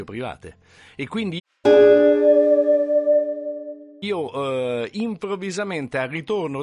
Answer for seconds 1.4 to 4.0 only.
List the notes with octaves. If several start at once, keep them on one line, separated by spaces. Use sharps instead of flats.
D4 G#4 D5